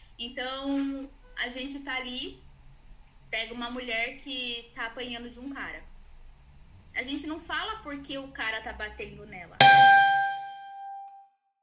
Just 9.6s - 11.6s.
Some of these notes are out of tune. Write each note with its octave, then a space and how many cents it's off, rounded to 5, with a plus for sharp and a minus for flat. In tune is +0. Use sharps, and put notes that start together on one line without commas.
G5 +15